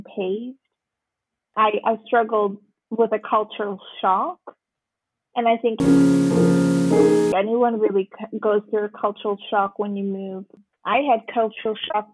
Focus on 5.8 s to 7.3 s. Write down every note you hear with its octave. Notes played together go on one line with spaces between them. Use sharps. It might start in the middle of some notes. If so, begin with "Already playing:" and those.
Already playing: C#3 F3 A#3 C#4
C#3 F3 A#3 C#4
A#3 D#4 G#4